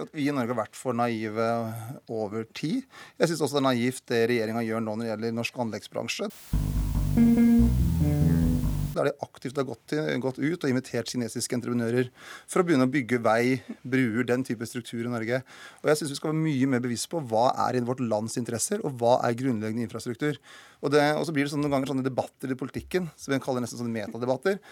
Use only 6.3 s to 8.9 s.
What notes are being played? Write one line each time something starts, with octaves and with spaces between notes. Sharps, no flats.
G1
G1
G1
A#3
A#3
B1
E2
D3
E2
G1
G1